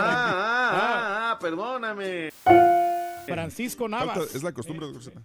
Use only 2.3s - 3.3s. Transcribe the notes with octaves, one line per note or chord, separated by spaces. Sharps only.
F4 F#5